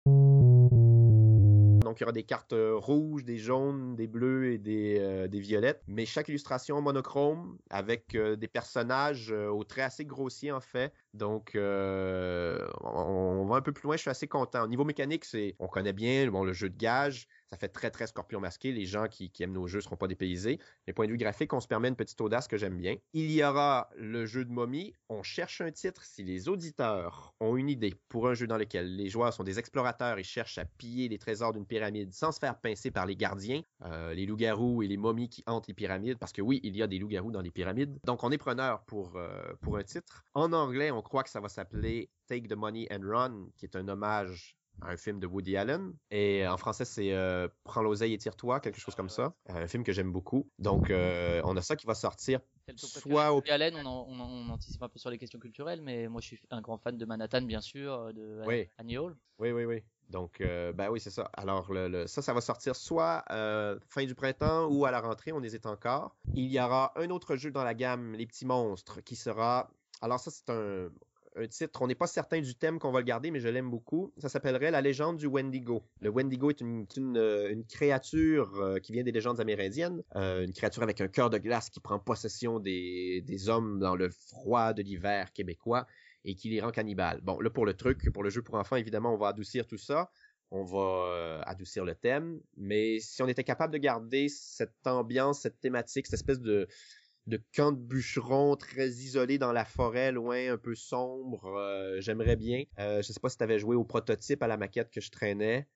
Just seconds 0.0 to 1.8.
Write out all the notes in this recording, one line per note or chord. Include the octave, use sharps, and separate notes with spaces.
C#3
B2
B2
A#2
A2
G2
G#2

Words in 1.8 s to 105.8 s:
Donc il y aura des cartes euh, rouges, des jaunes, des bleus et des, euh, des violettes, mais chaque illustration monochrome avec euh, des personnages au trait assez grossier en fait. Donc on, on, va un peu plus loin, je suis assez content. Au niveau mécanique, c'est on connaît bien bon le jeu de gage, ça fait très très scorpion masqué. Les gens qui, qui aiment nos jeux seront pas dépaysés. Mais point de vue graphique, on se permet une petite audace que j'aime bien. Il y aura le jeu de momie. On cherche un titre si les auditeurs ont une idée pour un jeu dans lequel les joueurs sont des explorateurs et cherchent à piller les trésors d'une pyramide sans se faire pincer par les gardiens, euh, les loups-garous et les momies qui hantent les pyramides, parce que oui, il y a des loups-garous dans les pyramides. Donc on est preneur pour, euh, pour un titre. En anglais, on croit que ça va s'appeler Take the Money and Run, qui est un hommage un film de Woody Allen. Et en français, c'est euh, Prends l'oseille et tire-toi, quelque chose comme ça. Un film que j'aime beaucoup. Donc, euh, on a ça qui va sortir soit au... Woody Allen, on, on, on, anticipe un peu sur les questions culturelles, mais moi, je suis un grand fan de Manhattan, bien sûr, de oui. Annie Hall. Oui, oui, oui. Donc, euh, ben oui, c'est ça. Alors, le, ça, ça va sortir soit euh, fin du printemps ou à la rentrée, on hésite encore. Il y aura un autre jeu dans la gamme, Les Petits Monstres, qui sera... Alors ça, c'est un un titre, on n'est pas certain du thème qu'on va le garder, mais je l'aime beaucoup. Ça s'appellerait La légende du Wendigo. Le Wendigo est une, euh, créature euh, qui vient des légendes amérindiennes, euh, une créature avec un cœur de glace qui prend possession des, des hommes dans le froid de l'hiver québécois et qui les rend cannibales. Bon, là pour le truc, pour le jeu pour enfants, évidemment, on va adoucir tout ça. On va adoucir le thème, mais si on était capable de garder cette ambiance, cette thématique, cette espèce de de camp de bûcherons très isolé dans la forêt, loin, un peu sombre. Euh, j'aimerais bien. Euh, je sais pas si t'avais joué au prototype à la maquette que je traînais.